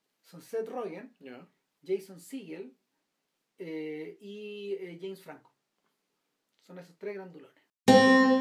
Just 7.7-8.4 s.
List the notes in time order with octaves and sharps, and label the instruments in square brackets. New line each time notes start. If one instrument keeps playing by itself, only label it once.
[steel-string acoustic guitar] C4